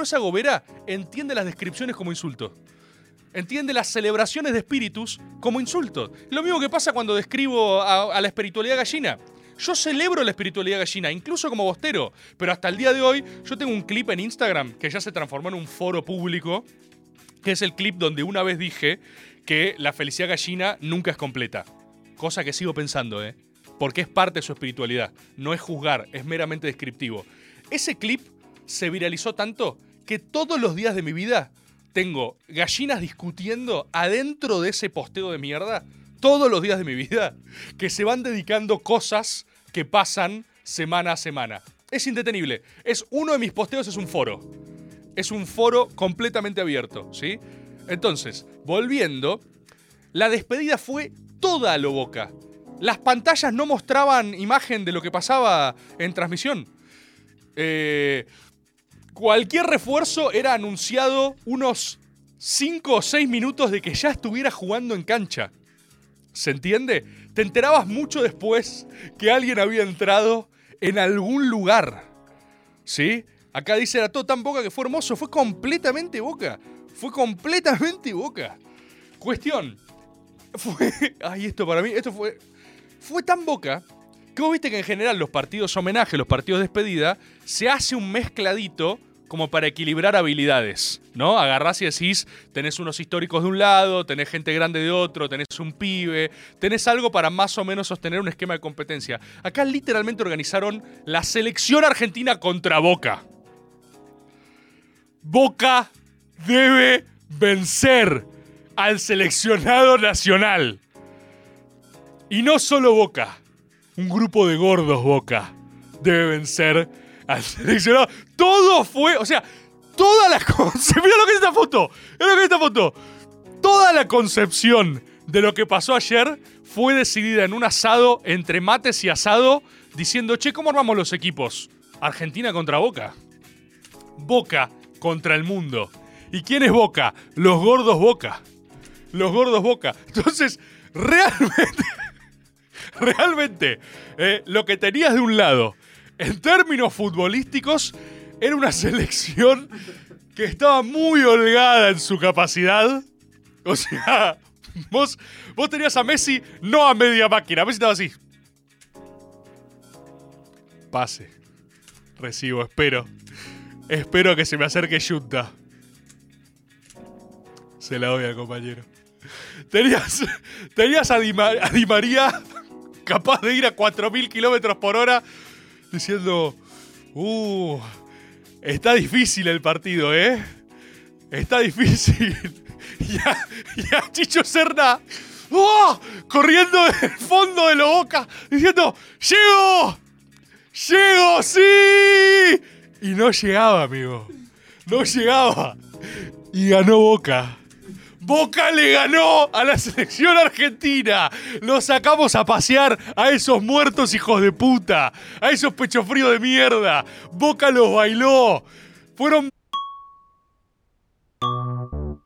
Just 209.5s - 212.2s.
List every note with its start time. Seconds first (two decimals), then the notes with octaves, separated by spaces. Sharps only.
209.73 C#6
211.42 B2 C#6 D6
211.92 D2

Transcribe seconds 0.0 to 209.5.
no es agobera entiende las descripciones como insulto entiende las celebraciones de espíritus como insultos. Lo mismo que pasa cuando describo a, la espiritualidad gallina. Yo celebro la espiritualidad gallina, incluso como bostero, pero hasta el día de hoy yo tengo un clip en Instagram que ya se transformó en un foro público, que es el clip donde una vez dije que la felicidad gallina nunca es completa. Cosa que sigo pensando, ¿eh? Porque es parte de su espiritualidad. No es juzgar, es meramente descriptivo. Ese clip se viralizó tanto que todos los días de mi vida tengo gallinas discutiendo adentro de ese posteo de mierda todos los días de mi vida que se van dedicando cosas que pasan semana a semana. Es indetenible. Es uno de mis posteos es un foro. Es un foro completamente abierto, ¿sí? Entonces, volviendo, la despedida fue toda a lo boca. Las pantallas no mostraban imagen de lo que pasaba en transmisión. Eh, cualquier refuerzo era anunciado unos 5 o 6 minutos de que ya estuviera jugando en cancha. ¿Se entiende? Te enterabas mucho después que alguien había entrado en algún lugar. ¿Sí? Acá dice, era todo tan boca que fue hermoso. Fue completamente boca. Fue completamente boca. Cuestión. Fue. Ay, esto para mí, esto fue. Fue tan boca que viste que en general los partidos homenaje, los partidos despedida, se hace un mezcladito como para equilibrar habilidades, ¿no? Agarrás y decís, tenés unos históricos de un lado, tenés gente grande de otro, tenés un pibe, tenés algo para más o menos sostener un esquema de competencia. Acá literalmente organizaron la selección argentina contra Boca. Boca debe vencer al seleccionado nacional. Y no solo Boca, un grupo de gordos Boca debe vencer al seleccionado. Todo fue, o sea, toda la concepción. Mira lo que es esta foto. Mira lo que es esta foto. Toda la concepción de lo que pasó ayer fue decidida en un asado entre mates y asado, diciendo, che, ¿cómo armamos los equipos? Argentina contra Boca. Boca contra el mundo. ¿Y quién es Boca? Los gordos Boca. Los gordos Boca. Entonces, realmente, realmente, eh, lo que tenías de un lado, en términos futbolísticos, era una selección que estaba muy holgada en su capacidad. O sea, vos, vos tenías a Messi no a media máquina. Messi estaba así. Pase. Recibo, espero. Espero que se me acerque Junta. Se la doy al compañero. Tenías, tenías a, a Di María capaz de ir a 4.000 kilómetros por hora diciendo, uh, está difícil el partido, ¿eh? Está difícil. Y a, Chicho Serna, ¡oh! corriendo del fondo de la boca, diciendo, ¡Llego! ¡Llego! ¡Sí! Y no llegaba, amigo. No llegaba. Y ganó Boca. Boca le ganó a la selección argentina. Los sacamos a pasear a esos muertos hijos de puta. A esos pecho frío de mierda. Boca los bailó. Fueron